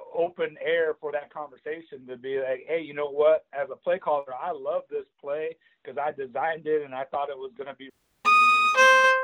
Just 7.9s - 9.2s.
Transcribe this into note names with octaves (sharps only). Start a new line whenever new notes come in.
D#6
C5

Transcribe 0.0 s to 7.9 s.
open air for that conversation to be like, hey, you know what? As a play caller, I love this play because I designed it and I thought it was going to be